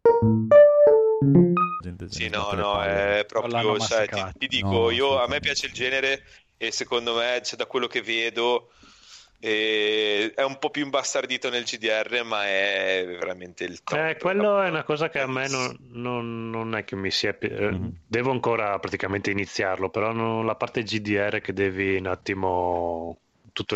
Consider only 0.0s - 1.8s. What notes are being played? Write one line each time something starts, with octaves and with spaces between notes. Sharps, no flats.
A#4
A2
D5
A4
C#3
F3
D#6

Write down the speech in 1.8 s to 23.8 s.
gente Sì, no, no, è proprio, cioè, ti, ti dico, No, io, a me piace il genere e secondo me, cioè, da quello che vedo, eh, è un po' più imbastardito nel GDR, ma è veramente il top. Eh, quello è una cosa che a me non, non- non è che mi sia. eh, Mhm. Devo ancora praticamente iniziarlo, però non- la parte GDR che devi un attimo. Tutto